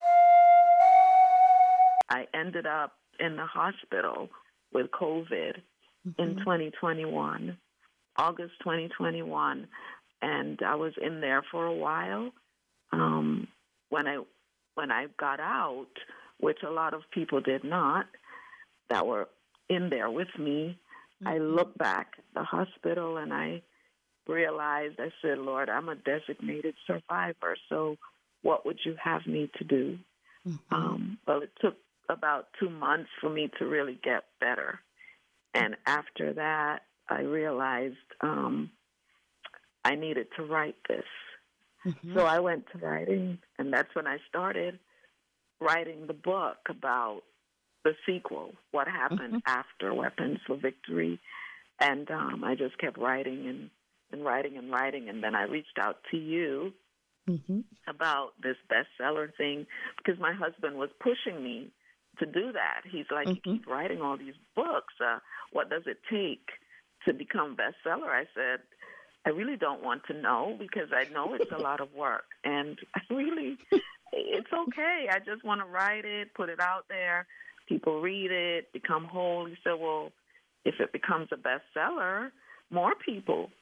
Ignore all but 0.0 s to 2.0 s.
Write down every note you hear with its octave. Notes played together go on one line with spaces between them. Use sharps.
F5
F#5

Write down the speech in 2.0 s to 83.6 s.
I ended up in the hospital with COVID mm-hmm. in 2021, August 2021 and I was in there for a while. Um, when I when I got out, which a lot of people did not, that were in there with me, mm-hmm. I looked back at the hospital and I realized I said, Lord, I'm a designated survivor, so what would you have me to do? Mm-hmm. Um, well, it took about two months for me to really get better. And after that, I realized um, I needed to write this. Mm-hmm. So I went to writing, and that's when I started writing the book about the sequel, what happened mm-hmm. after Weapons for Victory. And um, I just kept writing and, and writing and writing, and then I reached out to you mm-hmm. about this bestseller thing because my husband was pushing me to do that. He's like, mm-hmm. you keep writing all these books. Uh, what does it take to become bestseller? I said, I really don't want to know because I know it's a lot of work. And I really, it's okay. I just want to write it, put it out there. People read it, become whole. He said, well, if it becomes a bestseller, more people